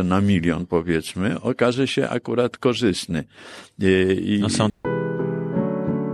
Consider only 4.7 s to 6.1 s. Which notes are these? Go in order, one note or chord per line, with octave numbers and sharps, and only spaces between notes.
C3 E3 G#3 B4
C3 E3 G#3
D3 F#3 A3 C#4
D3 F#3 A3 C#4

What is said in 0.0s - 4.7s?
na milion powiedzmy, okaże się akurat korzystny. I, no są